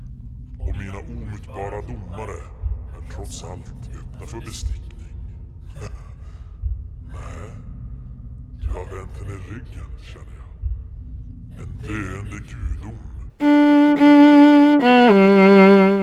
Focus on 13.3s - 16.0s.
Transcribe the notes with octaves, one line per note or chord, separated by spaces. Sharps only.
D4
D4
B3
G3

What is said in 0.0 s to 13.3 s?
Och mina omutbara domare är trots allt öppna för bestickning. Nej, du har vänt henne ryggen känner jag. En döende gudom